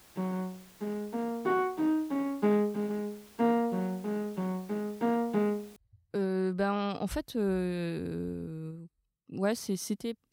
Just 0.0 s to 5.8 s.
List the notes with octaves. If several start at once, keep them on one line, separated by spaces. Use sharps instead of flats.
F#3
G#3
A#3
F#4
D#4
C#4
G#3
G#3
A#3
F#3
G#3
F#3
G#3
A#3
G#3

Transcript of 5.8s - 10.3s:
Euh, ben, en fait, euh, ouais, c'était,